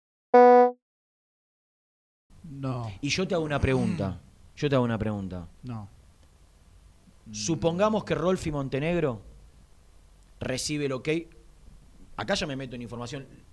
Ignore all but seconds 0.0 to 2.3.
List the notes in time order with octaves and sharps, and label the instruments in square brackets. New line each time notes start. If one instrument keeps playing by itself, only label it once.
[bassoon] B3